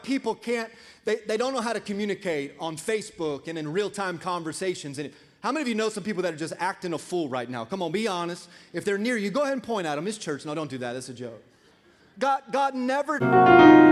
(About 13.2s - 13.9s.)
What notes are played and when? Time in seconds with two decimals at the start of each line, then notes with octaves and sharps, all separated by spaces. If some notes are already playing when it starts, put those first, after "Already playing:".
Already playing: C3 F#3 A#3
13.33 F#4
13.46 F4
13.59 D#4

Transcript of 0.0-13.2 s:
people can't, they, they don't know how to communicate on Facebook and in real time conversations. And how many of you know some people that are just acting a fool right now? Come on, be honest. If they're near you, go ahead and point at them. It's church. No, don't do that. It's a joke. God, God never